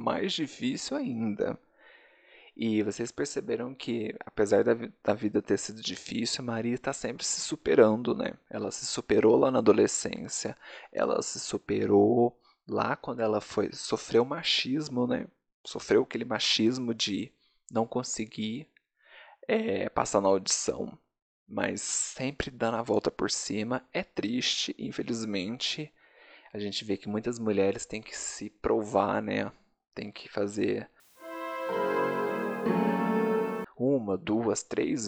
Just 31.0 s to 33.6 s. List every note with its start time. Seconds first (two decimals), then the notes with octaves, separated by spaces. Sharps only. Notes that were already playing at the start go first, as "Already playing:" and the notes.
31.21 E4 C5 E5
31.69 C#3 F#3 A#3 G#4 A#4 B5
32.29 D#3 G3 A#3
32.66 F#3 A3 C#4 A4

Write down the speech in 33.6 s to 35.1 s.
uma, duas, três